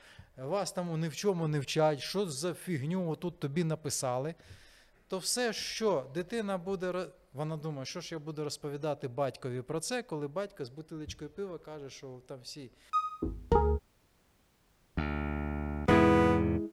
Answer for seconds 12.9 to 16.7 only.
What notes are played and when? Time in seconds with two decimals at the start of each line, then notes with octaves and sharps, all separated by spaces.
12.93 D#6
13.22 G#1 E2
13.52 D2 G#4 A#4
14.97 D2
15.88 E2 G#2 C3 G#3 B3 E4